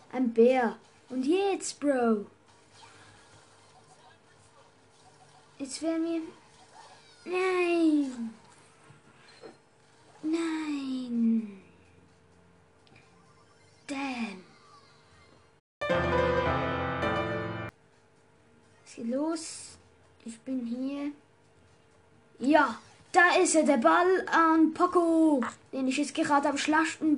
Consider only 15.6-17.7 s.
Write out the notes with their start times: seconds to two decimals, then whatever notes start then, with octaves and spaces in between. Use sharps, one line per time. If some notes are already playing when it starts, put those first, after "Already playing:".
15.81 D5
15.89 E2 C3 F3 C5
16.04 D5
16.12 B4
16.18 C5
16.27 B4
16.37 C5
16.45 F2 C3 E3
17.02 A2 F3 D5
17.16 D5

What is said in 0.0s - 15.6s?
Ein Bär. Und jetzt, Bro. Jetzt werden wir. Nein. Nein. Damn.